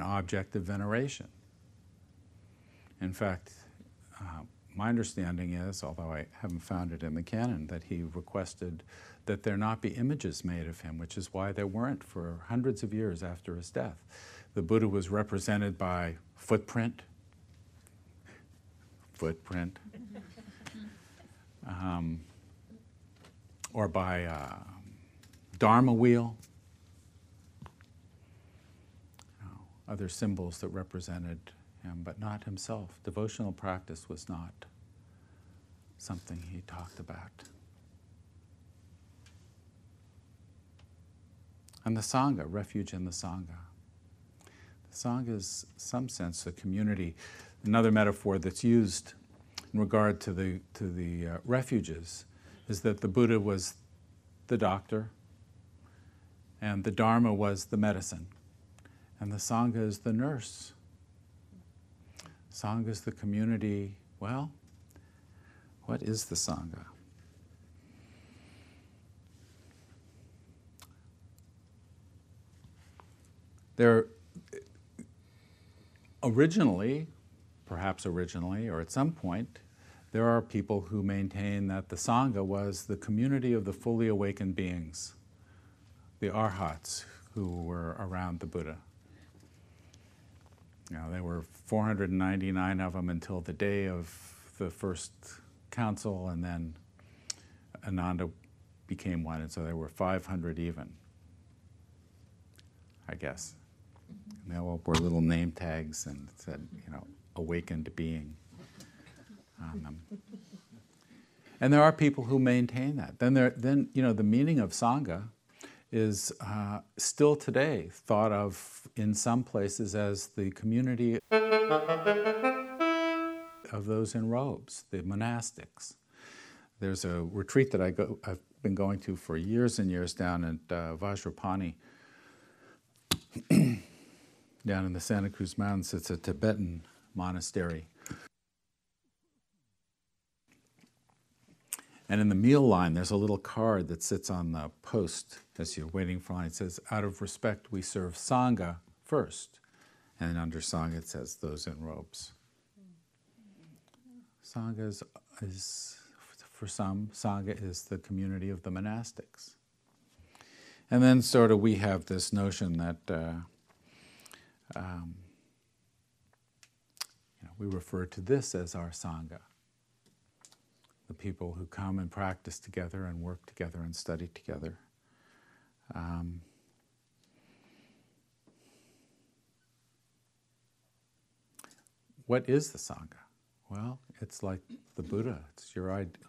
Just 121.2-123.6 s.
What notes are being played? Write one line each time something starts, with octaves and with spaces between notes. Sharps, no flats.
A3
A3
D#3
E3
G#3
A3
C4
E4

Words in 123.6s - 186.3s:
of those in robes, the monastics. There's a retreat that I go, I've been going to for years and years down at uh, Vajrapani, down in the Santa Cruz Mountains. It's a Tibetan monastery. And in the meal line, there's a little card that sits on the post as you're waiting for line. It says, Out of respect, we serve Sangha first. And under Sangha, it says, Those in robes. Sangha is, is, for some, Sangha is the community of the monastics. And then, sort of, we have this notion that uh, um, you know, we refer to this as our Sangha the people who come and practice together and work together and study together. Um, what is the Sangha? Well, it's like the Buddha. It's your idea.